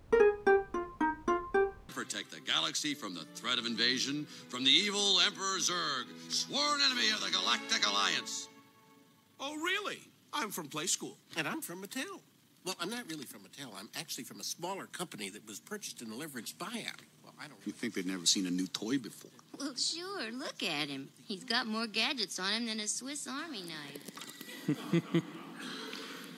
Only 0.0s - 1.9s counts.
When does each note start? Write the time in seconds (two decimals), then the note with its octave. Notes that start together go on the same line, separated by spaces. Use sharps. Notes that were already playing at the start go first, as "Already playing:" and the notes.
0.12 A#4
0.20 G#4
0.47 G4
0.74 F4
1.01 D#4
1.28 F4
1.54 G4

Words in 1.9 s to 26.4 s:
protect the galaxy from the threat of invasion from the evil Emperor Zurg, sworn enemy of the Galactic Alliance. Oh, really? I'm from Playskool. And I'm from Mattel. Well, I'm not really from Mattel. I'm actually from a smaller company that was purchased in a leveraged buyout. Well, I don't You think they've never seen a new toy before? Well, sure, look at him. He's got more gadgets on him than a Swiss Army knife.